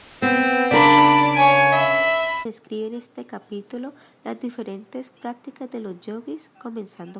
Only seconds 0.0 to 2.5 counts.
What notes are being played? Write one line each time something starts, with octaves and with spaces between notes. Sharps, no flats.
B3 C4
C#3 D4 A#4 D5 B5
C#5 G#5
E5 B5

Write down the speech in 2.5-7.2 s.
describe en este capítulo las diferentes prácticas de los yogis, comenzando